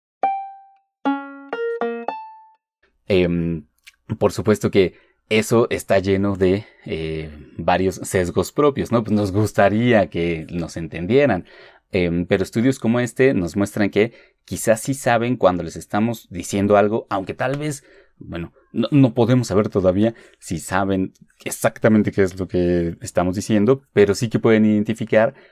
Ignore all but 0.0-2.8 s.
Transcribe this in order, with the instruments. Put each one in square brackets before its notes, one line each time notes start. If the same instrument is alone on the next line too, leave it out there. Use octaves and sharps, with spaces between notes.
[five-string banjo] G5
C#4
A#4
A#3
A5